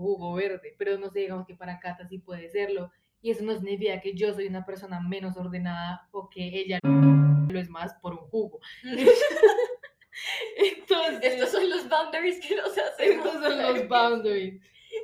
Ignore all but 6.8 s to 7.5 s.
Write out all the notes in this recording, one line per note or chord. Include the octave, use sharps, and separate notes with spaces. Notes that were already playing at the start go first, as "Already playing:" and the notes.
D3 C#4
C#4